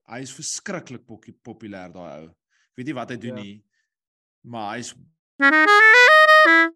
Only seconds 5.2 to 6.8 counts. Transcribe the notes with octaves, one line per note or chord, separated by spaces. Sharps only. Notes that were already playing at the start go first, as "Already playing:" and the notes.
C#4
D#4
G#4
A4
B4
D#5
D#5
E4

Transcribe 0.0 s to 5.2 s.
hy is verskriklik populêr daai ou. Weet jy wat hy doen ja. nie? Maar hy's